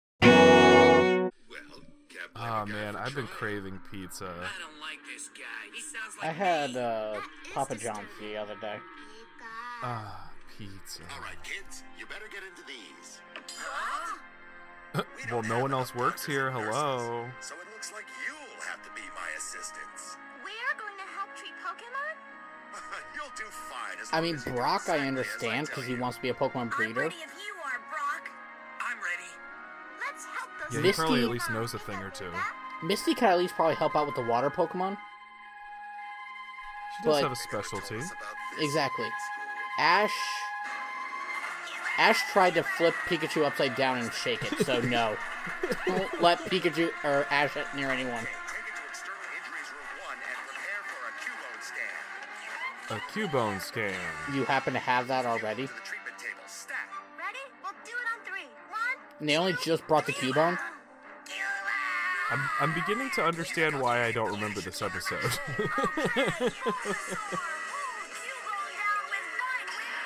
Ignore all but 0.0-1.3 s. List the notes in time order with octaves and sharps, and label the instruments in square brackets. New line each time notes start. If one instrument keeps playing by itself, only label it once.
[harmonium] F#2 E3 [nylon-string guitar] F#3 B3 [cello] F#4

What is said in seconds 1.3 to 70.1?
Well, Captain. Oh man, I've been craving pizza. I don't like this guy. He sounds like I had uh, Papa John's the other day. Ah, pizza. All right, kids, you better get into these. We Well, no one else works here. nurses, Hello. So it looks like I mean, as you do Brock, I understand because he wants to be a Pokemon breeder. ready if you are, Brock. I'm ready. Let's help those Yeah, he Misty- probably at least knows a thing or two. Misty can at least probably help out with the water Pokemon. She does But- have a specialty. Tell us about this Exactly. Ash. Ash tried to flip Pikachu upside down and shake it, so no. Don't let Pikachu or Ash near anyone. A Cubone scan. Scan. You happen to have that already. To the treatment table. Stat. Ready? We'll do it on three. One. And they only just brought the Cubone. I'm, I'm beginning to understand why I don't remember this episode.